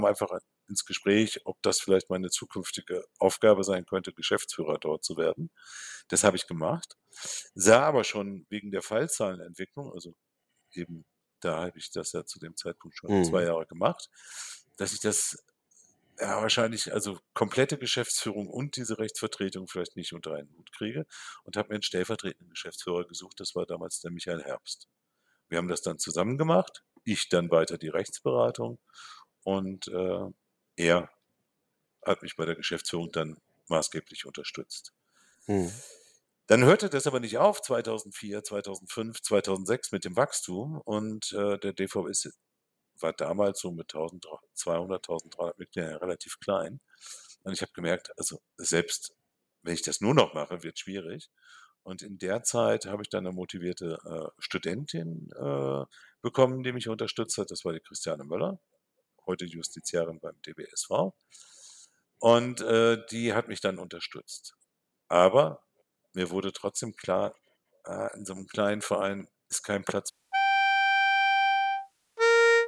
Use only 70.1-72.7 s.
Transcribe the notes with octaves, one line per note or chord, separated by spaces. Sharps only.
G5
A#4